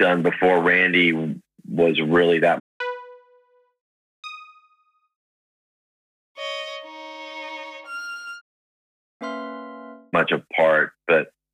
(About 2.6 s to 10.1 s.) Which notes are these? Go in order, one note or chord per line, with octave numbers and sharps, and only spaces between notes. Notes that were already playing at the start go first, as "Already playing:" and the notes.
B4
D#6
C#5 D#5
D#4 C#5
F6
A#3 C#4 B4 E5 C6 F6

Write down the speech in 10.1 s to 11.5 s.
much a part. But